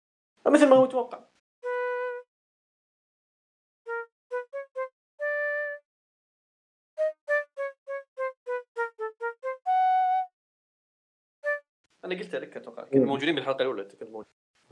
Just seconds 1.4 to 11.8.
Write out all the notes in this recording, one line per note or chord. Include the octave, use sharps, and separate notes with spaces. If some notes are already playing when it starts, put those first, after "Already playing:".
B4
A#4
B4
C#5
C5
D5
D#5
D5
C#5
C#5
C5
B4
A#4
A4
A#4
C5
F#5
D5